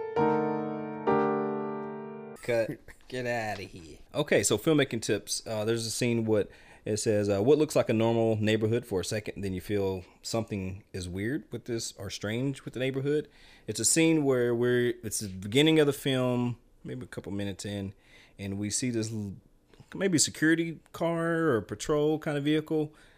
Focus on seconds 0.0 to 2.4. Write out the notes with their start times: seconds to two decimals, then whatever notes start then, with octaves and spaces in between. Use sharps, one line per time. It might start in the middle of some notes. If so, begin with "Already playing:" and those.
Already playing: A4 A#4
0.16 D3 A3 D#4 A#4
1.07 D3 A3 D4 G4 A#4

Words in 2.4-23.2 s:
Cut. Get out of here. Okay, so filmmaking tips. Uh, there's a scene what it says uh, what looks like a normal neighborhood for a second, then you feel something is weird with this or strange with the neighborhood. It's a scene where we're it's the beginning of the film, maybe a couple minutes in, and we see this maybe security car or patrol kind of vehicle